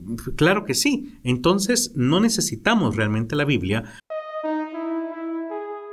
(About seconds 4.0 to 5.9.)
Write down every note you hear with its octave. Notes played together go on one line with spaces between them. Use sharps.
D#5
D#4
E4
E4
G#4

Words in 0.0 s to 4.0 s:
Claro que sí. Entonces no necesitamos realmente la Biblia